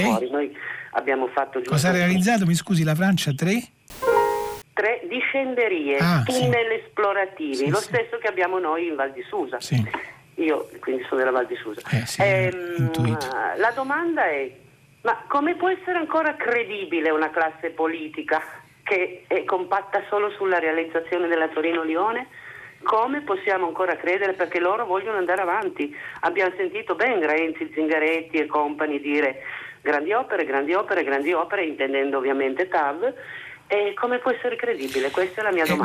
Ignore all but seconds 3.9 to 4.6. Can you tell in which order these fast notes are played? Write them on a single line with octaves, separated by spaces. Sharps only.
C5 A#4 G#4 A#5